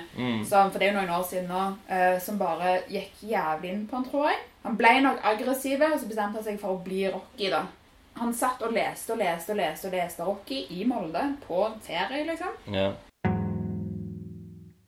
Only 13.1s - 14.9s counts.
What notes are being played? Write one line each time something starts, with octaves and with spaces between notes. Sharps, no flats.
E2 G#2 F#3